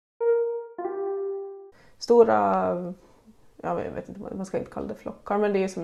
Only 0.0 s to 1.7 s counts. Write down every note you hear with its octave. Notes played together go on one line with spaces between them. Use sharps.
A#4
F4
G4